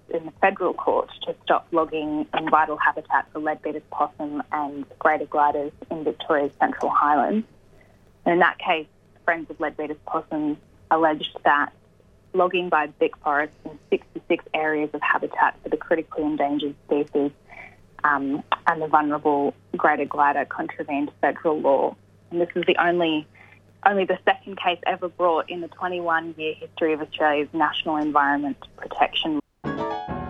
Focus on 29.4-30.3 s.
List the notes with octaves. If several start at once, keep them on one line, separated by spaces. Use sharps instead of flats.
G1 D#3 G#3 C#4 C#6 G#6
E4 A4 D5 A#5 D6
F#5 G#5
D#1 B1 E2